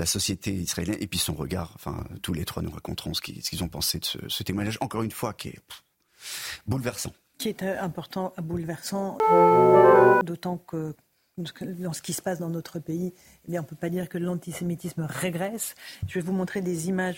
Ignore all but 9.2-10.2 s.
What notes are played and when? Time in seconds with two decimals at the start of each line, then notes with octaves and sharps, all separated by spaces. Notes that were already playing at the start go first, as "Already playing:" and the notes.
Already playing: A4
9.29 F3
9.51 B2
9.73 G3 D5
9.83 C5
9.93 B2 B4